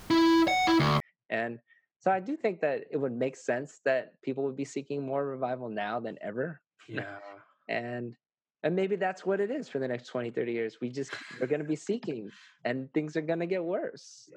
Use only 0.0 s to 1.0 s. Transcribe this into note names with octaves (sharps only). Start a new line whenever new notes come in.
E4
F#5
E4
D2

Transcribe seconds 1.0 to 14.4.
And so i do think that it would make sense that people would be seeking more revival now than ever. Yeah. And and maybe that's what it is for the next 20 30 years. We just are going to be seeking and things are going to get worse.